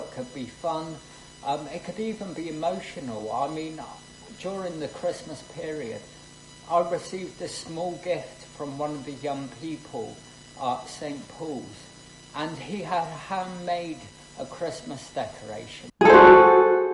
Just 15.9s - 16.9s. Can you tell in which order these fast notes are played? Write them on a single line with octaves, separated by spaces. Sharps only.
G#4 A4 C5 F#4